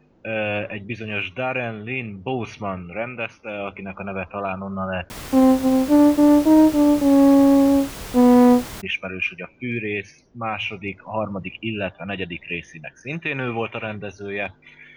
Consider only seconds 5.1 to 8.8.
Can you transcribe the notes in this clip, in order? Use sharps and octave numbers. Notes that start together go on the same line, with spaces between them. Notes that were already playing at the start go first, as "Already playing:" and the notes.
C4
C4
D4
D4
D#4
D4
C#4
B3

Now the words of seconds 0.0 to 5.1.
Egy bizonyos Darren Lynn Boseman rendezte, akinek a neve talán onnan lehet